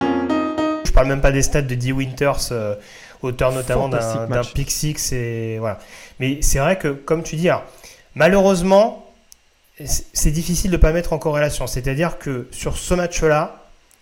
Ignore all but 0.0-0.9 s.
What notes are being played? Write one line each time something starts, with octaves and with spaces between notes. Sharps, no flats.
F2 F3 A#3 C#4
D#4
D#4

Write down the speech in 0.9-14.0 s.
Je parle même pas des stats de D. Winters, euh, auteur notamment d'un pick six. Et, voilà. Mais c'est vrai que, comme tu dis, alors, malheureusement, c'est difficile de ne pas mettre en corrélation. C'est-à-dire que sur ce match-là,